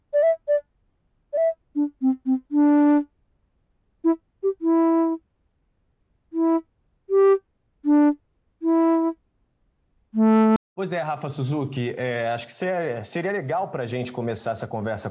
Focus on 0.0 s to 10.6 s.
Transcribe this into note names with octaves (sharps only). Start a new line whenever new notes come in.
D5
E5
D5
D5
E5
D4
C4
C4
D4
E4
G4
E4
E4
G4
D4
E4
A3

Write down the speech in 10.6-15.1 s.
Pois é, Rafa Suzuki, é, acho que seria legal para a gente começar essa conversa